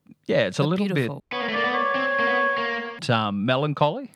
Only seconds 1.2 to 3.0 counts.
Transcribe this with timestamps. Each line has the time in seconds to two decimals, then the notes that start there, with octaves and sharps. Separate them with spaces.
1.33 B3 C#5
1.41 A#3
1.49 A3
1.53 A#3 D5
1.64 B3
1.74 C#5
1.95 C4
2.19 A#3
2.27 B3
2.58 A#3